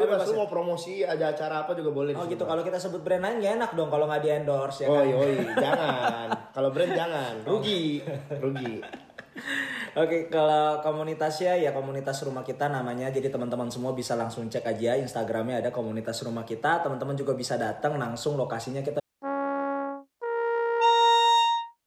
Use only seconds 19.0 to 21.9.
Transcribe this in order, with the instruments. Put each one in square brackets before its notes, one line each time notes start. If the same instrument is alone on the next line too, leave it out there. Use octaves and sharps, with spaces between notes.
[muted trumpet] C#4
A#4
[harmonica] A#5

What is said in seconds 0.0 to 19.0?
bebas, Bebas lu mau promosi ada acara apa juga boleh Oh disebut. gitu kalau kita sebut brand lain gak enak dong kalau nggak di endorse ya oh kan. jangan kalau brand jangan rugi rugi Oke, kalau komunitasnya ya komunitas rumah kita namanya. Jadi teman-teman semua bisa langsung cek aja Instagramnya ada komunitas rumah kita. Teman-teman juga bisa datang langsung lokasinya kita